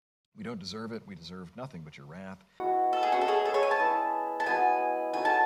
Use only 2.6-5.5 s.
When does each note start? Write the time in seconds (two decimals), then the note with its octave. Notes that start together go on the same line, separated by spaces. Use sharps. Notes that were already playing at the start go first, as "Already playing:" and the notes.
Already playing: G#3 B3 E4 F#4
2.93 A4
3.03 G#4
3.12 C#4 E4 F#4 B4 E5
3.21 A4
3.28 G#4
3.45 A4
3.54 C#5
3.63 G#5
3.71 A5
3.80 E4 G#4 B4
4.40 A5
4.46 G#3 B3 F#4 B4 G#5
5.14 D#4 F#4 A4 C#5 G#5
5.25 A5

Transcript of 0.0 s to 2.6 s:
We don't deserve it. We deserve nothing but your wrath.